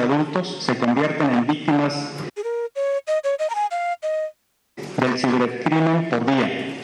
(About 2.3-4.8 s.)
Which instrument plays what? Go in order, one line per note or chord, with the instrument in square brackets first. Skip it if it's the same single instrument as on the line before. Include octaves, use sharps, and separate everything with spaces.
[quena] G#4
A#4
C#5
D#5
C#5
D#5
A#5
G#5
F5
D#5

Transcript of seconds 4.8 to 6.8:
del cibercrimen por día